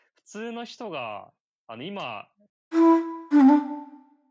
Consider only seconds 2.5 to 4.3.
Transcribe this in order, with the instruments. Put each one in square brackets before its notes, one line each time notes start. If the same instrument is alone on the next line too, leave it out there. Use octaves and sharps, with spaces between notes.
[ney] E4
D4
C4
D4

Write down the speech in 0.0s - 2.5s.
普通の人が、あの今、